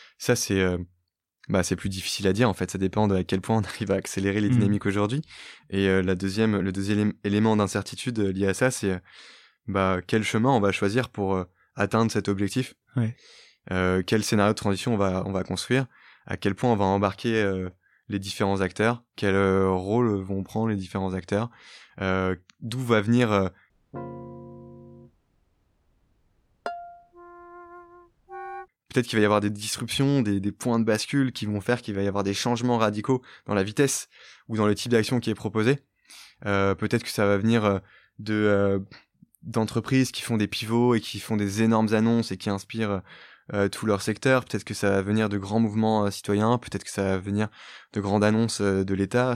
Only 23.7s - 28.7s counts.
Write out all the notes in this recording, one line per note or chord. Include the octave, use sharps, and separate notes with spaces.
F2 C#3 A#3 F4 C5 B5
F5
F4
F#4 G5